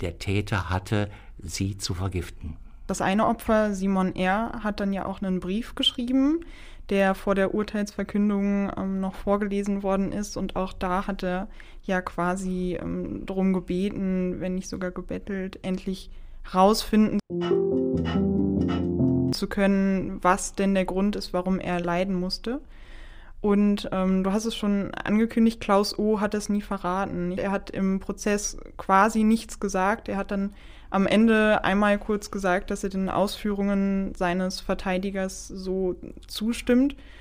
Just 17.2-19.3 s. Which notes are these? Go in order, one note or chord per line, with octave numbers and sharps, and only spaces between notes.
F3
G4
C4
E2
G3
D3
F2
F3
C3